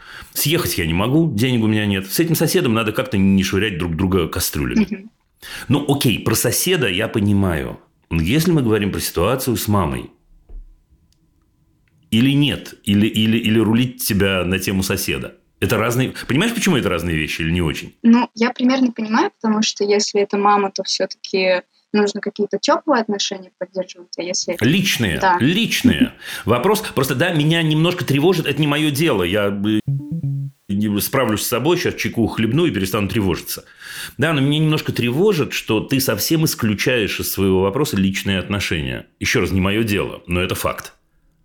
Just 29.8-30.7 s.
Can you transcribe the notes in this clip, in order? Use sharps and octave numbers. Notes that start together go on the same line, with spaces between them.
C#3
D4
E3
C#3